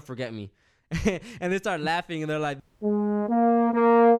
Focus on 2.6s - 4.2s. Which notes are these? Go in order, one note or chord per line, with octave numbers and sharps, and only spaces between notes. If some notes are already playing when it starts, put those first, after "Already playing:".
G#3
A#3
A#3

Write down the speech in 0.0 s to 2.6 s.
forget me. and they start laughing and they're like,